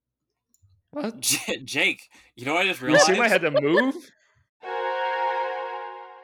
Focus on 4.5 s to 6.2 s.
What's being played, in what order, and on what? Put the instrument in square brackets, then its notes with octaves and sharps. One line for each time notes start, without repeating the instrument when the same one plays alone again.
[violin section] F#4 A#4 C5 G#5 A#5